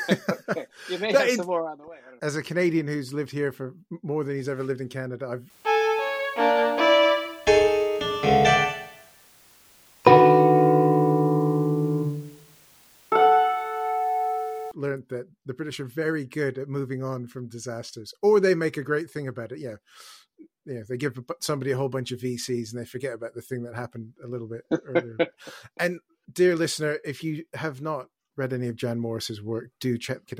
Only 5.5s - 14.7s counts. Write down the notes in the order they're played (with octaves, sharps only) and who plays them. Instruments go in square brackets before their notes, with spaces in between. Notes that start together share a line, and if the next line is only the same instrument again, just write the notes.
[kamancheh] A4 G#5
C#5
A#3 D4
E4 D5
[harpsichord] D#4 G#4 A4 G#5 C#6
D4
C#2 D3
D5 E5 F#5 G5 A5
[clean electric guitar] D3 D#3 F#4 B4
[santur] A4 F#5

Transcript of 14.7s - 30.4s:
learned that the British are very good at moving on from disasters, or they make a great thing about it. Yeah. Yeah, they give somebody a whole bunch of VCs and they forget about the thing that happened a little bit earlier. and dear listener, if you have not read any of Jan Morris's work, do check it